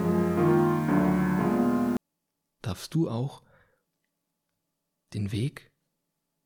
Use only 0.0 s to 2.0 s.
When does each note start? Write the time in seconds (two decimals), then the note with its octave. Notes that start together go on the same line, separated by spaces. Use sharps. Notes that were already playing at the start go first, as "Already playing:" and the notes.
Already playing: F#2 F3 G#3
0.37 D#3 A#3 F4
0.88 D2 D3 F#3
1.38 A#2 G#3 B3 F4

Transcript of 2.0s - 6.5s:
Darfst du auch den Weg